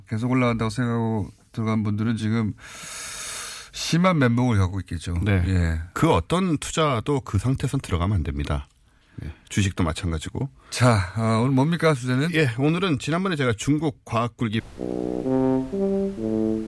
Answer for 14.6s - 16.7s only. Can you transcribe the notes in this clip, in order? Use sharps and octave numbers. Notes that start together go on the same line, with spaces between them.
B1
C3
G3
A2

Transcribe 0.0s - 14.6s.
계속 올라간다고 생각하고 들어간 분들은 지금 심한 멘붕을 겪고 있겠죠. 네. 예. 그 어떤 투자도 그 상태에선 들어가면 안 됩니다. 예, 주식도 마찬가지고. 자 어, 오늘 뭡니까 주제는? 예, 오늘은 지난번에 제가 중국 과학 굴기